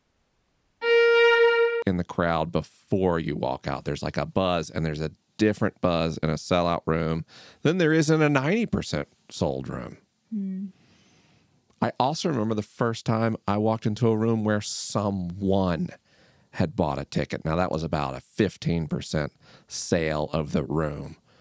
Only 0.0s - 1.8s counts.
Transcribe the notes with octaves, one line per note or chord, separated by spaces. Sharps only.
A#4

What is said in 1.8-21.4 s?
in the crowd before you walk out. There's like a buzz, and there's a different buzz in a sellout room than there is in a 90% sold room. Hmm. I also remember the first time I walked into a room where someone had bought a ticket. Now, that was about a 15% sale of the room,